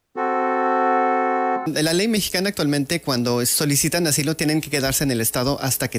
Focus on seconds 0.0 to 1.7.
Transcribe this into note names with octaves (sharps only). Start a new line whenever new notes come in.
C4 F#4 A4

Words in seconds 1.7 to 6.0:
la ley mexicana actualmente cuando solicitan asilo tienen que quedarse en el estado hasta que